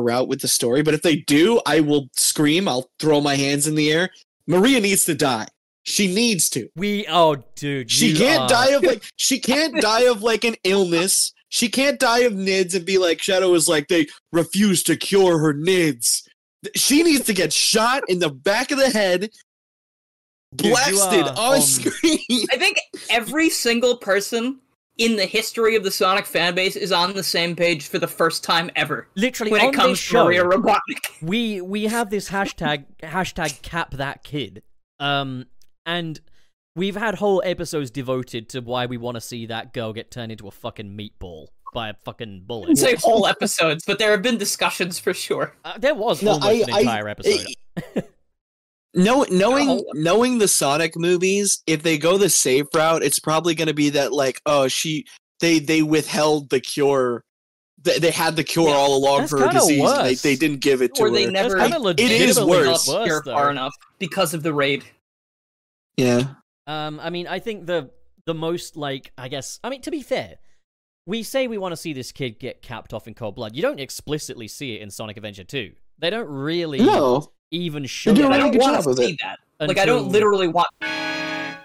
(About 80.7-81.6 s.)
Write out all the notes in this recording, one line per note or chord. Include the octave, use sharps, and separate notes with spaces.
C#4 D#4 A4 C#5 G#5 F#6 G#6